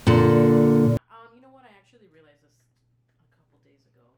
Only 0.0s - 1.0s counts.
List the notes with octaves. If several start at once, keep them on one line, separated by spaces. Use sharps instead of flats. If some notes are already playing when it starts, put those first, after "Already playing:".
A#2 D3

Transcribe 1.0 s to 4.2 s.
Um, you know what? I actually realized this a couple days ago.